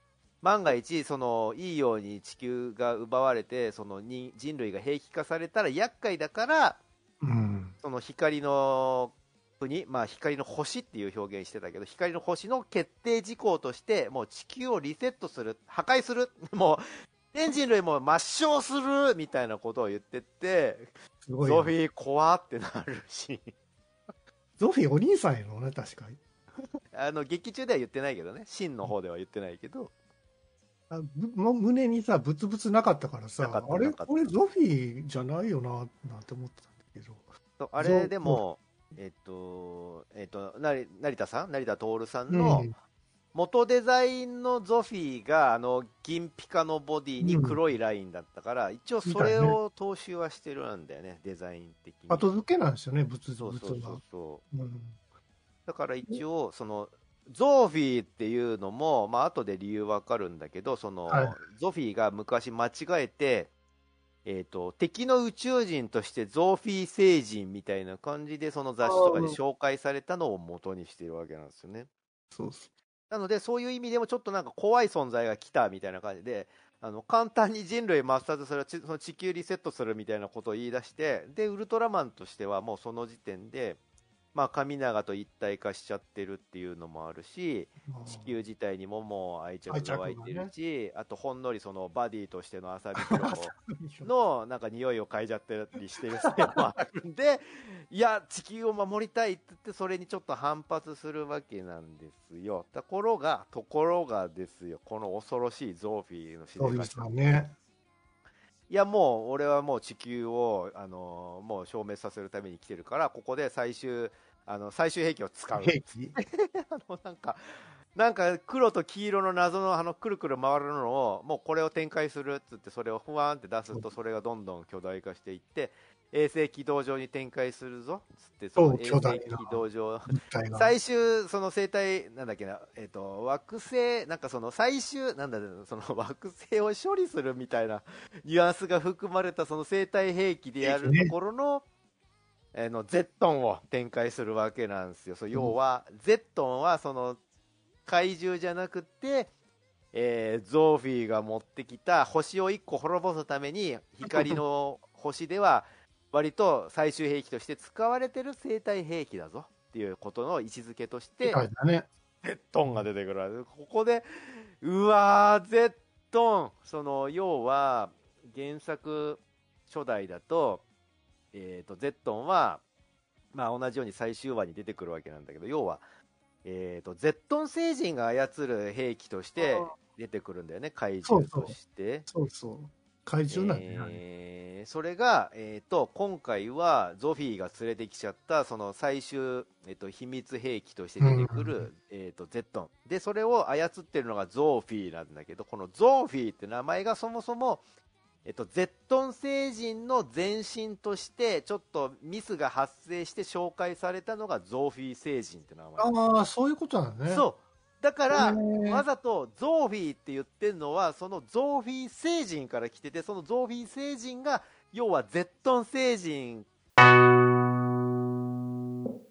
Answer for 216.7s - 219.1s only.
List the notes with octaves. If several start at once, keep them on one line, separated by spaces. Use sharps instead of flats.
B2 B3 F#4 F#5